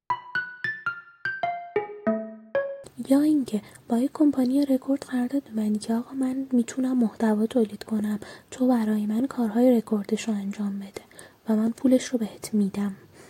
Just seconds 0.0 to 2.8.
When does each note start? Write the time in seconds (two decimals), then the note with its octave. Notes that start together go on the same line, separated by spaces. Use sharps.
0.10 B5
0.35 F#6
0.64 A6
0.86 F6
1.25 G6
1.43 F5
1.76 G#4
2.07 A3
2.55 C#5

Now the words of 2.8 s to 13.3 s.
یا اینکه با یک کمپانی رکورد قرارداد ببندی که آقا من می‌تونم محتوا تولید کنم. تو برای من کارهای رکوردش رو انجام بده. و من پولش رو بهت میدم.